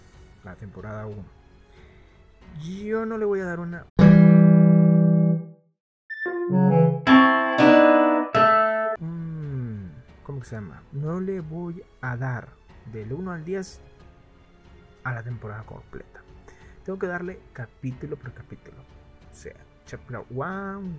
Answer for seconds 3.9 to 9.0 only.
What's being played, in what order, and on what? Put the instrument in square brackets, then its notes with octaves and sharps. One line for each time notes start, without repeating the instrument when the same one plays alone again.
[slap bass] E3 G3
[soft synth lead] A6
F4
[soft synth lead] C#3 [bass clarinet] F#3
[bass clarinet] E3
[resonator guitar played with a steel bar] C4 [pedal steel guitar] E4 A5 C#6
[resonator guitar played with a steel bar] B3 D4 D#4
[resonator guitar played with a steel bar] A3 [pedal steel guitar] A4 E5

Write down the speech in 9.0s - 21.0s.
Un, ¿Cómo se llama? No le voy a dar del 1 al 10 a la temporada completa. Tengo que darle capítulo por capítulo. O sea, chapter 1,